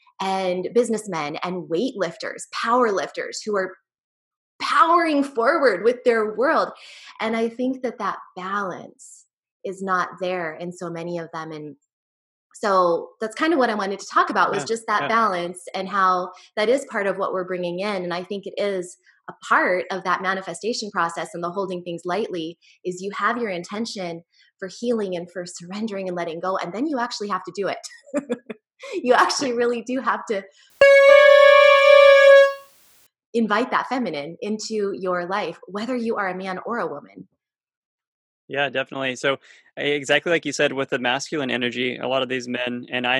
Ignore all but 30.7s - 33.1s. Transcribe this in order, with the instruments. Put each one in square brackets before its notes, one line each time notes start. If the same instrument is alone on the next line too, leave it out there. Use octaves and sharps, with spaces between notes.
[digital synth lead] C#5
[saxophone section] D5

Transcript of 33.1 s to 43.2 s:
invite that feminine into your life, whether you are a man or a woman. Yeah, definitely. So exactly like you said with the masculine energy, a lot of these men, and I